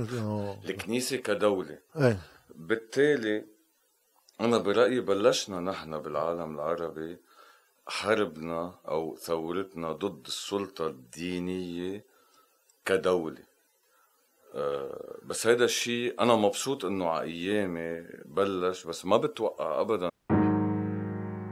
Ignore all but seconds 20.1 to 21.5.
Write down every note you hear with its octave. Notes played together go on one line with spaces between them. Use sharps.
G#2 D#3 F#3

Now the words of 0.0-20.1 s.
مت... الكنيسة كدولة. إيه بالتالي أنا برأيي بلشنا نحن بالعالم العربي حربنا أو ثورتنا ضد السلطة الدينية كدولة. بس هذا الشيء أنا مبسوط إنه على أيامي بلش بس ما بتوقع أبدا